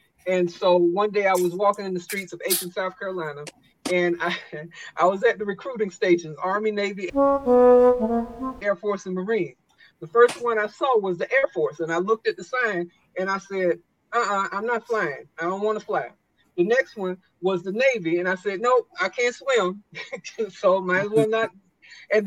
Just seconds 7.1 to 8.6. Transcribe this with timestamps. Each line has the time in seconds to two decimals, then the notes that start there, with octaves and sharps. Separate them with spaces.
7.13 C#4
7.44 B3
7.98 A3
8.07 A#3
8.38 C4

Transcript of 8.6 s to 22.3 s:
Air Force, and Marine. The first one I saw was the Air Force, and I looked at the sign and I said, uh-uh, I'm not flying. I don't want to fly. The next one was the Navy, and I said, nope, I can't swim, so might as well not. And